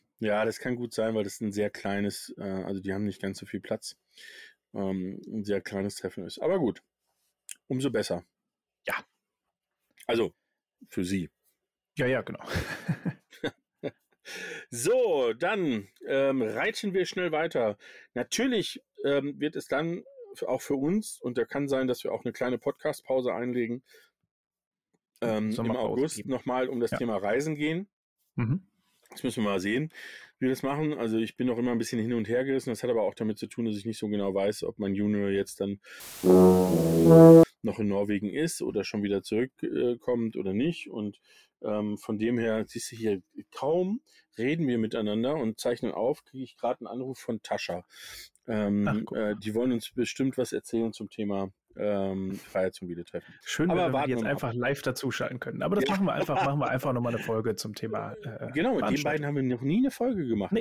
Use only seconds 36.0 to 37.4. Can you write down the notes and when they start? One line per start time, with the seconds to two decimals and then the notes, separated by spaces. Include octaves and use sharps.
36.24 F#2
36.67 E2
37.05 E3